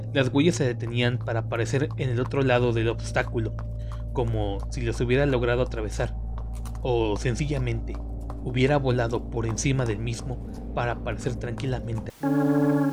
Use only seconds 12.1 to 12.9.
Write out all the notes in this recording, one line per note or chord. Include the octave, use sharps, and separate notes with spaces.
D3 C#4